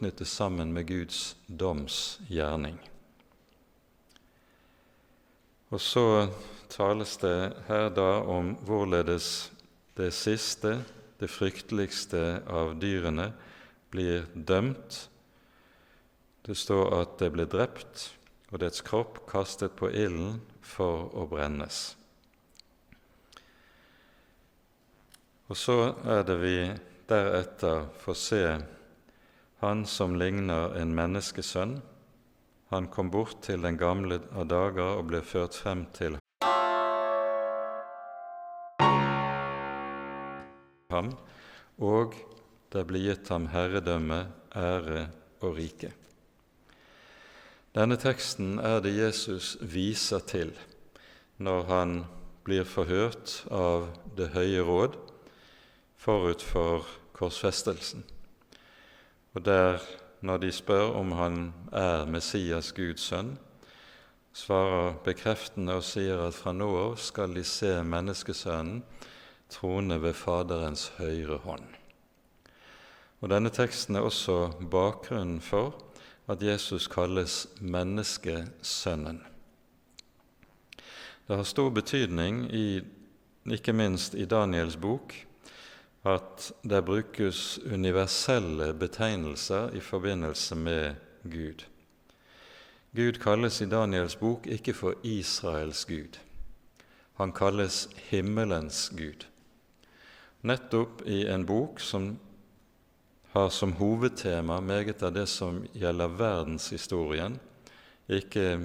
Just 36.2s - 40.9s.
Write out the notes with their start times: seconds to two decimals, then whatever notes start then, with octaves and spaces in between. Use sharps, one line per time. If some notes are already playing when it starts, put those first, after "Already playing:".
36.42 A3 F4 G4 C#5 E5
38.79 C#2 A#5 C#6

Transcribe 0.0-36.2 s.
knyttes sammen med Guds domsgjerning. Og så tales det her da om hvorledes det siste, det frykteligste av dyrene, blir dømt. Det står at det blir drept, og dets kropp kastet på ilden for å brennes. Og så er det vi deretter får se han som ligner en menneskesønn. Han kom bort til den gamle av dager og ble ført frem til